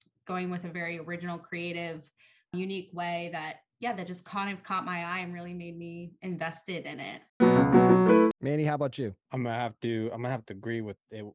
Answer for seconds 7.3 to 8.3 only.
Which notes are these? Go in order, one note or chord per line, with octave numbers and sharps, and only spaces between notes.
B2 F#3 B3
C#2
B2 F#3 B3
F#3
A3 E4 B4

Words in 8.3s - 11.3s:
Manny, how about you? I'm gonna have to I'm gonna have to agree with it.